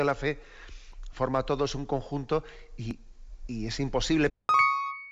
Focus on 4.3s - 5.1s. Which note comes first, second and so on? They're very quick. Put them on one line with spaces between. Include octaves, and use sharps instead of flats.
D#6 C#6 C#7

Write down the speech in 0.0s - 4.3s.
de la fe forma todo un conjunto y, es imposible